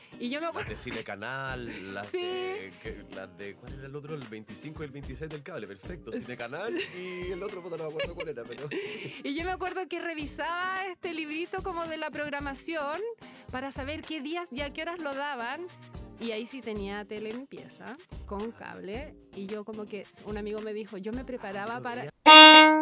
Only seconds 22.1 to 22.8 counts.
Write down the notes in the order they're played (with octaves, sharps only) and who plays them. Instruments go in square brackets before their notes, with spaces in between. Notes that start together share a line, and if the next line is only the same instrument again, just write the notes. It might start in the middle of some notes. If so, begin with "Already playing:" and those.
[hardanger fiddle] D#4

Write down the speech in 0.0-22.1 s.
Y yo me Las acuerdo... de Cine Canal, las, Sí. de, que- las de. ¿Cuál era el otro? El 25 y el 26 del cable, perfecto. Cine Canal y el otro, puta, no me acuerdo cuál era, pero. Y yo me acuerdo que revisaba este librito como de la programación para saber qué días y a qué horas lo daban. Y ahí sí tenía tele en pieza, con cable. Y yo como que un amigo me dijo, yo me preparaba Yo para...